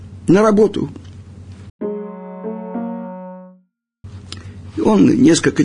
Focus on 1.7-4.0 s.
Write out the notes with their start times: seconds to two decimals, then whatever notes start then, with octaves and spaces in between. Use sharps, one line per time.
1.81 F#3 G#3
2.44 A3
2.74 A#3